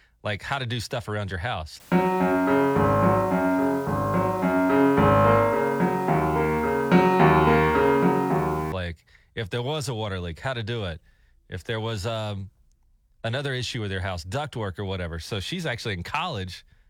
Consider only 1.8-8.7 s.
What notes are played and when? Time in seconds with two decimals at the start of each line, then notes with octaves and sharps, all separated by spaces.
1.92 F#3
2.20 F#2
2.47 C#3
2.75 G#1
3.03 F#3
3.31 F#2
3.58 C#3
3.87 G#1
4.14 F#3
4.42 F#2
4.69 C#3
4.97 G#1
5.25 A#3
5.52 C#3
5.80 F#3
6.08 D#2
6.36 A#3
6.63 C#3
6.92 F#3
7.19 D#2
7.47 A#3
7.75 C#3
8.02 F#3
8.30 D#2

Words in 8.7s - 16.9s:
Like if there was a water leak, how to do it. If there was um, another issue with your house, ductwork or whatever. So she's actually in college